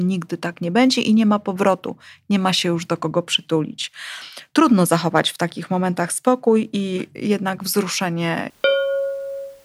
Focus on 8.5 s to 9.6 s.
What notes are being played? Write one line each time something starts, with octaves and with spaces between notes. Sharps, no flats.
C#5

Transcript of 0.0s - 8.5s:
nigdy tak nie będzie i nie ma powrotu, nie ma się już do kogo przytulić. Trudno zachować w takich momentach spokój i jednak wzruszenie